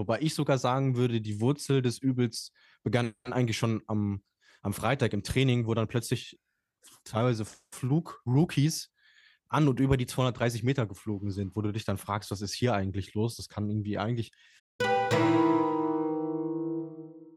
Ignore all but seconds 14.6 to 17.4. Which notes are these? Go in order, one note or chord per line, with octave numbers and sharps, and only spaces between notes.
G4 B4
D#3 E3 E4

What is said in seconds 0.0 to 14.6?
Wobei ich sogar sagen würde, die Wurzel des Übels begann eigentlich schon am, am Freitag im Training, wo dann plötzlich teilweise Flug-Rookies an und über die 230 Meter geflogen sind, wo du dich dann fragst, was ist hier eigentlich los? Das kann irgendwie eigentlich